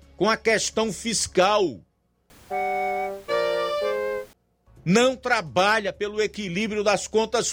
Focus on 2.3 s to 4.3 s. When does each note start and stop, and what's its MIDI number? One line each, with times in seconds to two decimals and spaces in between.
2.51 3.16 55
2.51 3.06 78
3.28 3.70 53
3.28 3.68 70
3.28 3.90 74
3.81 4.19 56
3.81 4.19 72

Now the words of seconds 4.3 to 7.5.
não trabalha pelo equilíbrio das contas